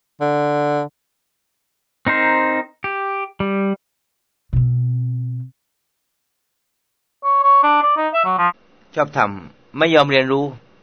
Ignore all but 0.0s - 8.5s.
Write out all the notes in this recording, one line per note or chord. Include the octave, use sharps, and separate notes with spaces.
D3
C4 D#4 A#4 C5
G4
G3
B2 C4
C#5
C#5
D4
D5
D#4
E5
F#3
F3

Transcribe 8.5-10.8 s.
ชอบทำไม่ยอมเรียนรู้